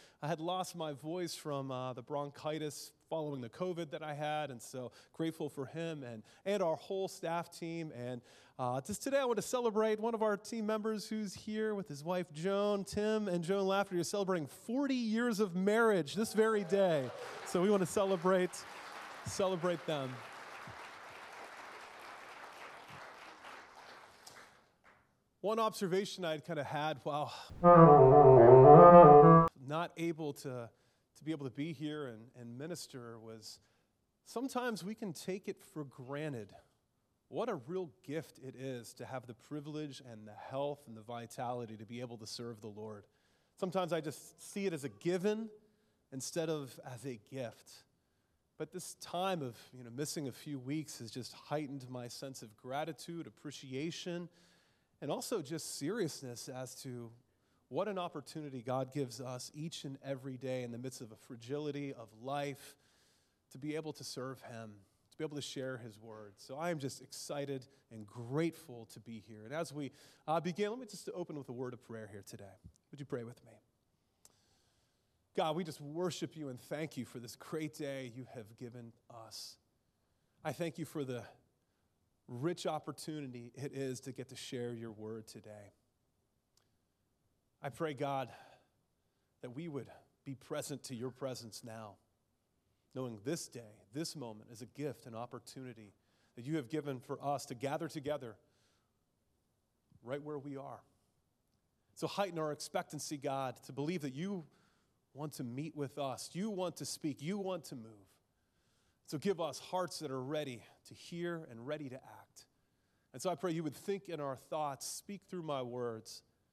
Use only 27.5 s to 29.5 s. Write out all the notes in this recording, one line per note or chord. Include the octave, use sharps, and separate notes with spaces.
F3
E3
D3
C3
D3
C3
A#2
C3
D3
F3
F3
D3
E3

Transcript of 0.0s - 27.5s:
I had lost my voice from uh, the bronchitis following the COVID that I had, and so grateful for him and, and our whole staff team. And uh, just today, I want to celebrate one of our team members who's here with his wife Joan. Tim and Joan Lafferty are celebrating 40 years of marriage this very day, so we want to celebrate celebrate them. One observation I'd kind of had while